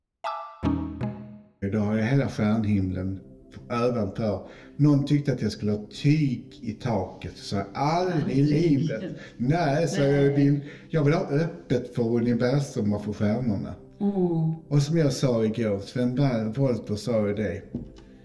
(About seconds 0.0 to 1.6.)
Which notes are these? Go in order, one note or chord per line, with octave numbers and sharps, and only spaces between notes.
E5 G#5 A5 D6 E6
E2 A#2 E3 G#3 C#4 D#4
B2 G#3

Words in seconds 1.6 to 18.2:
Idag har jag hela stjärnhimlen ovanför. Någon tyckte att jag skulle ha tyg i taket. Så aldrig i livet. Nej, så jag vill, jag vill ha öppet för universum och för stjärnorna. Och som jag sa igår, Sven Wollter sa ju det.